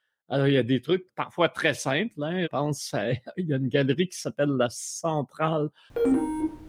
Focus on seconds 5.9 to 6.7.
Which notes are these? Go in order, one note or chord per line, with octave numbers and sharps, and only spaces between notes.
A#4
C4
D#4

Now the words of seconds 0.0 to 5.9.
Alors, il y a des trucs parfois très simples. Hein. Je pense il y a une galerie qui s'appelle la Central